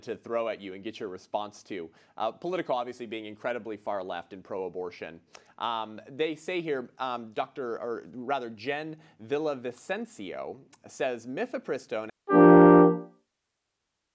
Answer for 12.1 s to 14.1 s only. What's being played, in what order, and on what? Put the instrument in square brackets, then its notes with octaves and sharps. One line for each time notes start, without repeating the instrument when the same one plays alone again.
[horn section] F3 A#3 D4 G4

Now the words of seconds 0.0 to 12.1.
to throw at you and get your response to. Uh, Politico obviously being incredibly far left and pro-abortion. Um, they say here, um, Dr. or rather Jen Villavicencio says mifepristone